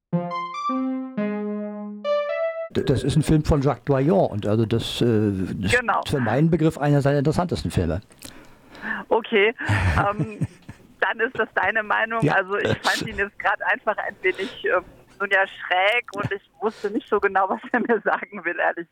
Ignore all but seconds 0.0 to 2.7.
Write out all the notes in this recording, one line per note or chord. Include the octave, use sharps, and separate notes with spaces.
F3
C6
D6
C4
G#3
D5
E5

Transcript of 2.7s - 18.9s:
Das ist ein Film von Jacques Doyon und also das, äh, das genau. ist für meinen Begriff einer seiner interessantesten Filme. Okay, ähm, dann ist das deine Meinung. Ja. Also ich fand ihn jetzt gerade einfach ein wenig ähm, nun ja schräg und ich wusste nicht so genau, was er mir sagen will, ehrlich